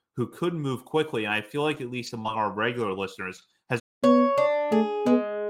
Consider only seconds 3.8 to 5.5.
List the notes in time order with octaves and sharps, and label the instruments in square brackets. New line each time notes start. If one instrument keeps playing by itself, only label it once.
[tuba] B3 [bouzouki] C#5
[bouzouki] D4
[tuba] A3 [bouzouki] G#4
[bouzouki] G#3 [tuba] B3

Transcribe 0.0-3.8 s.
who could move quickly, and I feel like at least among our regular listeners, has